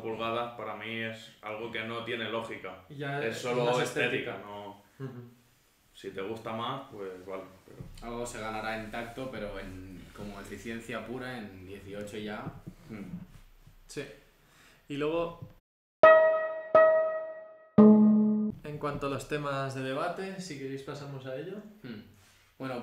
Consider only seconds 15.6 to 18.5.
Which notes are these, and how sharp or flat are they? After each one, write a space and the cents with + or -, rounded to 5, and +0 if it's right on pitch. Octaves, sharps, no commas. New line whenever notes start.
D#5 +40
D#5 +40
G#3 +45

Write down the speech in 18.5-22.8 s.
en cuanto a los temas de debate, si queréis pasamos a ello. Hmm. Bueno,